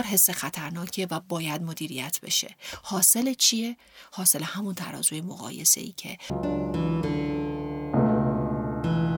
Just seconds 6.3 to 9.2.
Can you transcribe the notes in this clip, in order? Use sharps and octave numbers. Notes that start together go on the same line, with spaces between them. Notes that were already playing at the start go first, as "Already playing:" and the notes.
Already playing: C#2 C#3 F#3
D4
E3
D3
C#2 B2 A3
E3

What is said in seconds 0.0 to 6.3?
حس خطرناکیه و باید مدیریت بشه. حاصل چیه؟ حاصل همون ترازوی مقایسه ای که